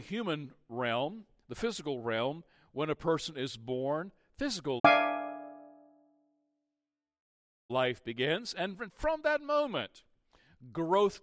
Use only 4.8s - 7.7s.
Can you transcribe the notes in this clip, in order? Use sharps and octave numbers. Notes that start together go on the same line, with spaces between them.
D4 D5 E5 F5 G#5 D6